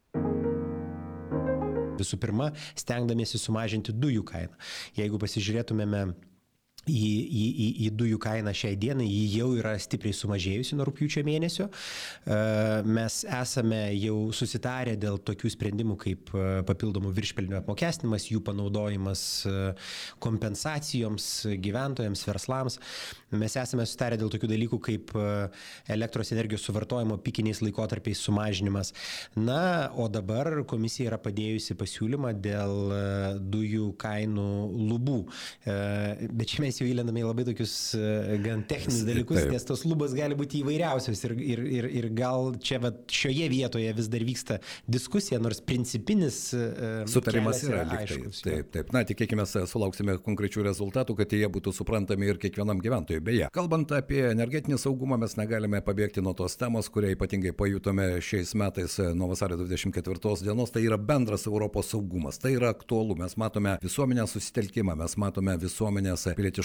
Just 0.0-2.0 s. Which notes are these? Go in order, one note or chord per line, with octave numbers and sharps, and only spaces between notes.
F2 D#3 A#3 A#4
G#4
A#4
D#2 D#3 C4 A#4
C5
G#4
A#4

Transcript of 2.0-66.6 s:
Visų pirma, stengdamiesi sumažinti dujų kainą. Jeigu pasižiūrėtumėme į, į, į, į dujų kainą šiai dienai, ji jau yra stipriai sumažėjusi nuo rūpiučio mėnesio. E, mes esame jau susitarę dėl tokių sprendimų kaip e, papildomų viršpelnių apmokestinimas, jų panaudojimas e, kompensacijoms gyventojams, verslams. Mes esame susitarę dėl tokių dalykų kaip elektros energijos suvartojimo pikiniais laikotarpiais sumažinimas. Na, o dabar komisija yra padėjusi pasiūlymą dėl dujų kainų lubų. Bet čia mes mes jau įlendame į labai tokius e, gan techninius dalykus, Taip. nes tos lubos gali būti įvairiausios ir, ir, ir, ir gal čia va, šioje vietoje vis dar vyksta diskusija, nors principinis e, sutarimas yra, yra aiškus. Taip, taip. Na, tikėkime, sulauksime konkrečių rezultatų, kad jie būtų suprantami ir kiekvienam gyventojui. Beje, kalbant apie energetinį saugumą, mes negalime pabėgti nuo tos temos, kurią ypatingai pajutome šiais metais e, nuo vasario 24 dienos, tai yra bendras Europos saugumas. Tai yra aktualu. Mes matome visuomenės susitelkimą, mes matome visuomenės pilietiškumą